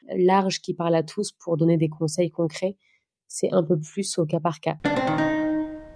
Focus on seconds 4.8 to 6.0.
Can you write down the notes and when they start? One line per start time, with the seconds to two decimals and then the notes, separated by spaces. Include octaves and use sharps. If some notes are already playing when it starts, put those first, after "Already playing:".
4.85 D4
4.96 C4
5.07 D#3
5.18 D#4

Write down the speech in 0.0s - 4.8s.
larges qui parlent à tous pour donner des conseils concrets. C'est un peu plus au cas par cas.